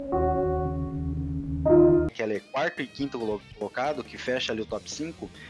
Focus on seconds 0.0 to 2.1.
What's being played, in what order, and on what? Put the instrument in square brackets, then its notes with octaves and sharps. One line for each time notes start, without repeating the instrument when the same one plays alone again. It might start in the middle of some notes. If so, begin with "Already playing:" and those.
Already playing: [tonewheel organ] C#4
[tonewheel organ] D#2 [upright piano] F#4
[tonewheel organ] D#2
C#3
D#2
C#3
D#2
[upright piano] D#4
[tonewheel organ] D#3 [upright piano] F4